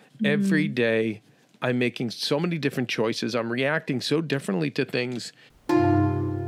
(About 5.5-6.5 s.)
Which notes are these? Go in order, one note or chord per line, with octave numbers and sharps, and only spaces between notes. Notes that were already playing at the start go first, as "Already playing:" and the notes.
G2 C3 D#4 F4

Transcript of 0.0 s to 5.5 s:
every day. I'm making so many different choices. I'm reacting so differently to things